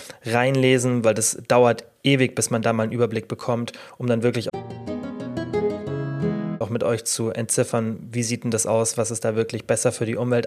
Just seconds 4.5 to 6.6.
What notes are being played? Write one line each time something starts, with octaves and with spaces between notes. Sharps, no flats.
A#2 G4
G4
G#3 B3 D#4
C#4
B2 C#4
E4
G#3 B3 G#4
D#4
C#3 E4
E3 G#3 B3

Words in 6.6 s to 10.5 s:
auch mit euch zu entziffern, wie sieht denn das aus, was ist da wirklich besser für die Umwelt.